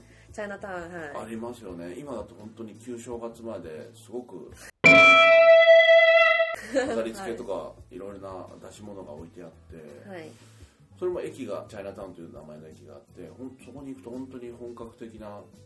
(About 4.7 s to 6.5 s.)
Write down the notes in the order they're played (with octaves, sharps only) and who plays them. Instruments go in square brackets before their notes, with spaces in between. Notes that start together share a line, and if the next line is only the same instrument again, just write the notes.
[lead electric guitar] E5 [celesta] D7